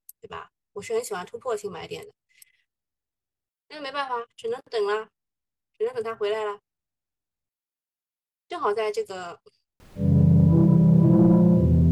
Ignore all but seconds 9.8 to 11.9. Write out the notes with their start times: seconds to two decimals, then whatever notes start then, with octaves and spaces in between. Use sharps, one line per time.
9.98 F#2 C#3 E3 G3
10.49 C3 E3 G3 E4
11.01 A#2 F3 G#3 E4
11.54 E2 C3 E3